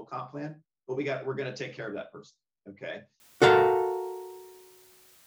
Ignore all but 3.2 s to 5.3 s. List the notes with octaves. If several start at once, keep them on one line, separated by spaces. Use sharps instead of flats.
F#4 A4 A#4 F5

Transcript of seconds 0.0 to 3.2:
comp plan, but we got we're going to take care of that person. Okay.